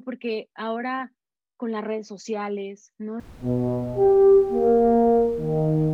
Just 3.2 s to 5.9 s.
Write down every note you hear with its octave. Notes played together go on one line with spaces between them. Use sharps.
B2
G4
A#3
D#3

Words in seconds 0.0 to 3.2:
Porque ahora con las redes sociales, ¿no?